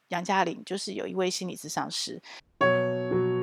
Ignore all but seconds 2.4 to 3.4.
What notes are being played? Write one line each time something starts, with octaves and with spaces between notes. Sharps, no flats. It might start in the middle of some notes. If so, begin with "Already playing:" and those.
B2 F#3 C#5
B2 F#3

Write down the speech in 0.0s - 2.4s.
杨嘉玲就是有一位心理咨商师，